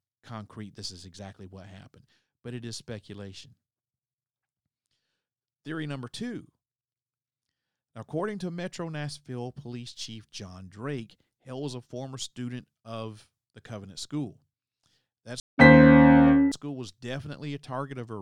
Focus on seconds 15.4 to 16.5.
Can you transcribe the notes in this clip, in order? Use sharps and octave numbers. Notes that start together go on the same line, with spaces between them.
D#2 C#4 C5 B6